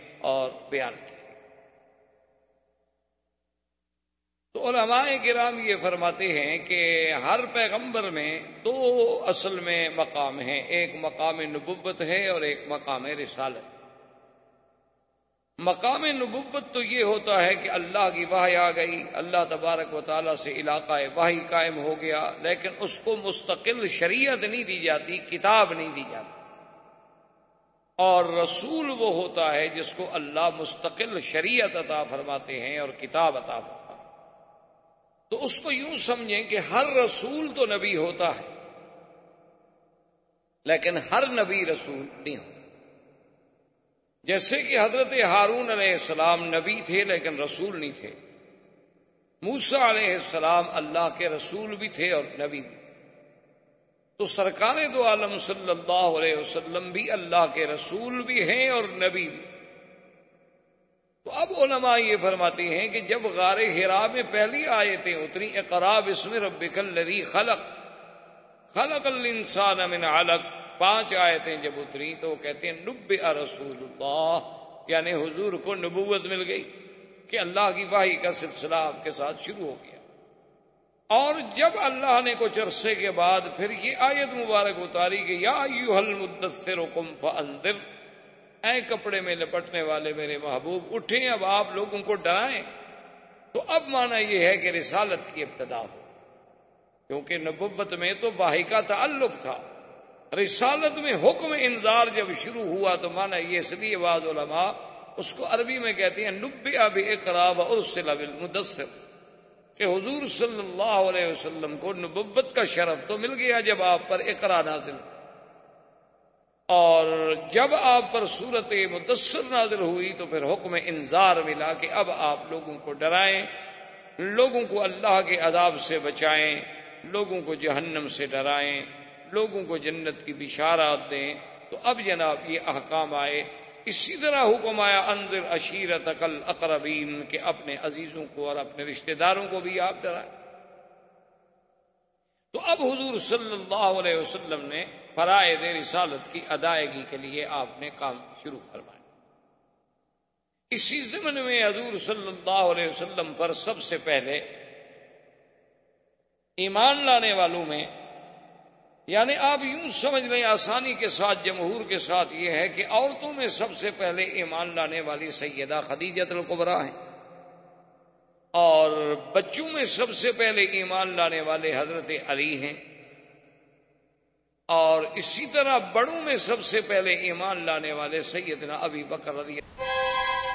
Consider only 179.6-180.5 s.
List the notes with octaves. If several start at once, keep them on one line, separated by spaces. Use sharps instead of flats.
C5 G5 B5 G#6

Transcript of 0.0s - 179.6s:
اور بیان کیے تو علماء کرام یہ فرماتے ہیں کہ ہر پیغمبر میں دو اصل میں مقام ہیں، ایک مقام نبوت ہے اور ایک مقام رسالت۔ ہے مقام نبوت تو یہ ہوتا ہے کہ اللہ کی واہ آ گئی، اللہ تبارک و تعالیٰ سے علاقہ واہی قائم ہو گیا، لیکن اس کو مستقل شریعت نہیں دی جاتی، کتاب نہیں دی جاتی۔ اور رسول وہ ہوتا ہے جس کو اللہ مستقل شریعت عطا فرماتے ہیں اور کتاب عطا فرماتے تو اس کو یوں سمجھیں کہ ہر رسول تو نبی ہوتا ہے، لیکن ہر نبی رسول نہیں ہوتا۔ جیسے کہ حضرت ہارون علیہ السلام نبی تھے لیکن رسول نہیں تھے۔ موسا علیہ السلام اللہ کے رسول بھی تھے اور نبی بھی تھے۔ تو سرکار دو عالم صلی اللہ علیہ وسلم بھی اللہ کے رسول بھی ہیں اور نبی بھی تو اب علماء یہ فرماتے ہیں کہ جب غار ہرا میں پہلی آیتیں اتری اقراب اس میں رب کلری خلق۔ خلق الانسان من علق۔ پانچ آیتیں جب اتری تو وہ کہتے ہیں نب رسول اللہ یعنی حضور کو نبوت مل گئی کہ اللہ کی واہی کا سلسلہ آپ کے ساتھ شروع ہو گیا۔ اور جب اللہ نے کچھ عرصے کے بعد پھر یہ آیت مبارک اتاری کہ یا یو حل مدثر حکم فاندر، اے کپڑے میں لپٹنے والے میرے محبوب، اٹھیں اب آپ لوگوں کو ڈرائیں۔ تو اب مانا یہ ہے کہ رسالت کی ابتدا ہو۔ کیونکہ نبوت میں تو واہی کا تعلق تھا۔ رسالت میں حکم انذار جب شروع ہوا تو مانا یہ اس لیے بعض علماء اس کو عربی میں کہتے ہیں نبے اب اقراب اور مدثر کہ حضور صلی اللہ علیہ وسلم کو نبوت کا شرف تو مل گیا جب آپ پر اقرا نازل۔ اور جب آپ پر صورت مدثر نازل ہوئی تو پھر حکم انذار ملا کہ اب آپ لوگوں کو ڈرائیں، لوگوں کو اللہ کے عذاب سے بچائیں، لوگوں کو جہنم سے ڈرائیں۔ لوگوں کو جنت کی بشارات دیں، تو اب جناب یہ احکام آئے۔ اسی طرح حکم آیا انضر عشیرت عقل اقربین کے اپنے عزیزوں کو اور اپنے رشتہ داروں کو بھی آپ ڈرائیں۔ تو اب حضور صلی اللہ علیہ وسلم نے فرائد رسالت کی ادائیگی کے لیے آپ نے کام شروع فرمایا اسی زمن میں حضور صلی اللہ علیہ وسلم پر سب سے پہلے ایمان لانے والوں میں یعنی آپ یوں سمجھ لیں آسانی کے ساتھ، جمہور کے ساتھ یہ ہے کہ عورتوں میں سب سے پہلے ایمان لانے والی سیدہ خدیجت القبرا ہیں۔ اور بچوں میں سب سے پہلے ایمان لانے والے حضرت علی ہیں۔ اور اسی طرح بڑوں میں سب سے پہلے ایمان لانے والے سیدنا ابی بکر رضی